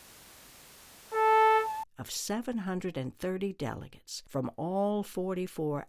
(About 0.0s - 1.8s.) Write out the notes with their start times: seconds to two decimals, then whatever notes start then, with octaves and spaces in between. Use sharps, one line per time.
1.14 A4 A5